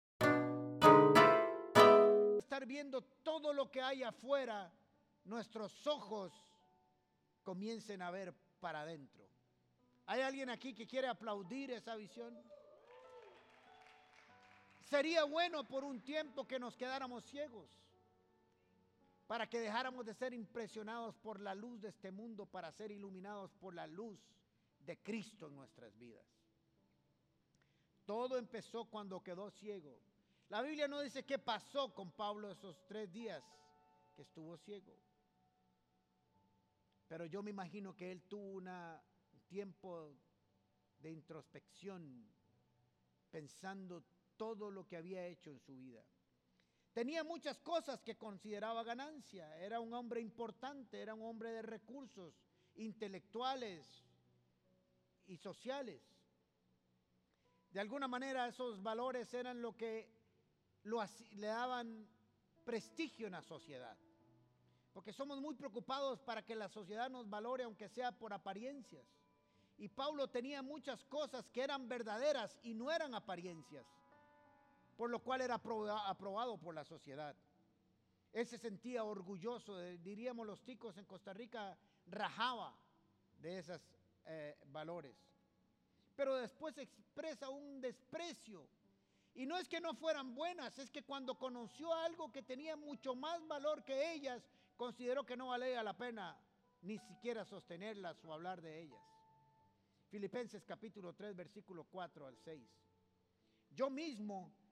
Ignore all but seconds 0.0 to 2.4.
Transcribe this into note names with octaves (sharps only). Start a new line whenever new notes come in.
B2 D4
D3 G#3 D#4 B4
E4 F4 G4 A4 B4 C5
G#3 B3 E4 D5 E5 G5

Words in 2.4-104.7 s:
estar viendo todo lo que hay afuera, nuestros ojos comiencen a ver para adentro. ¿Hay alguien aquí que quiere aplaudir esa visión? Sería bueno por un tiempo que nos quedáramos ciegos, para que dejáramos de ser impresionados por la luz de este mundo, para ser iluminados por la luz de Cristo en nuestras vidas. Todo empezó cuando quedó ciego. La Biblia no dice qué pasó con Pablo esos tres días que estuvo ciego. Pero yo me imagino que él tuvo un tiempo de introspección, pensando todo lo que había hecho en su vida. Tenía muchas cosas que consideraba ganancia. Era un hombre importante, era un hombre de recursos intelectuales y sociales. De alguna manera esos valores eran lo que le daban prestigio en la sociedad. Porque somos muy preocupados para que la sociedad nos valore aunque sea por apariencias. Y Pablo tenía muchas cosas que eran verdaderas y no eran apariencias por lo cual era aprobado por la sociedad. Él se sentía orgulloso, diríamos los ticos en Costa Rica, rajaba de esos eh, valores. Pero después expresa un desprecio. Y no es que no fueran buenas, es que cuando conoció algo que tenía mucho más valor que ellas, consideró que no valía la pena ni siquiera sostenerlas o hablar de ellas. Filipenses capítulo 3, versículo 4 al 6. Yo mismo